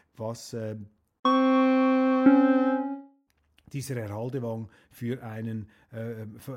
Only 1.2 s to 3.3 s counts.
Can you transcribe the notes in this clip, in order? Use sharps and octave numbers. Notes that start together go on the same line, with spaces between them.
C4 C#6
C#4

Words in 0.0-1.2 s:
was äh,